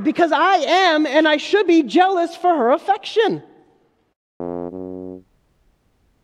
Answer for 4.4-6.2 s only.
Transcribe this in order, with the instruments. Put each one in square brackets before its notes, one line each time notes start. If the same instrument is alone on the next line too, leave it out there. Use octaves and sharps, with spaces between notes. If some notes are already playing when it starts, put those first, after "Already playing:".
Already playing: [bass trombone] F2
F#2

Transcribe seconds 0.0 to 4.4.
Because I am and I should be jealous for her affection.